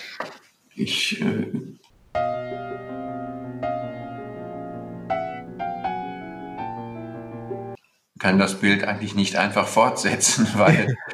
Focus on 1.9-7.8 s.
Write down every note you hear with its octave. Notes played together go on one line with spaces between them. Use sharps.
B2 D#5 F5
B2
G3
G3
C4
B2
C4
B2
C#4 D#5 F5
A#2
C#4
G#3
F3
C#4
A#2
F3
C#3 E5 F#5
B3
F#3
F5 G5
B3
F#3 F#5 G#5
C#3
E4
C#3
A#2 G5 A5
A#2
E4
A#2
A#2
G3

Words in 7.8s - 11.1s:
kann das Bild eigentlich nicht einfach fortsetzen, weil